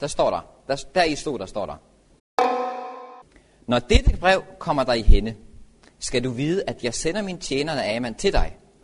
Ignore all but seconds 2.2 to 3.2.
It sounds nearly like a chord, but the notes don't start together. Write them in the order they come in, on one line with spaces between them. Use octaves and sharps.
B3 C4 B4